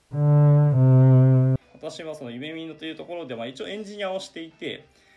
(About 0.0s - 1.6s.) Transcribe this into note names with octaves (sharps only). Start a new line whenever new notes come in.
D3
C3